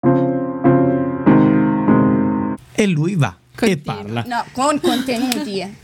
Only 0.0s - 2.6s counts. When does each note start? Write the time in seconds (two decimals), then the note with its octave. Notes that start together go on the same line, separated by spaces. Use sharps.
0.03 C#3 F3 C4
0.64 C#3 F3 C4
1.26 C3 D#3 G#3
1.88 C3 D#3 G#3